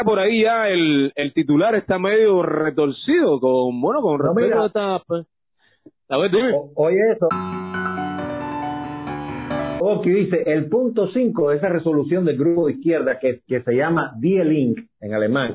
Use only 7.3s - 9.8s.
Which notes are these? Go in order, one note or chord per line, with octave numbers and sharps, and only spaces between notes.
F#2 E6
F#2
F#2 F#6
E6
D3 F#5
E1 D5
D5
D3 A5
A5
D3 F#5
D3
D2
E1
D2 D5
E5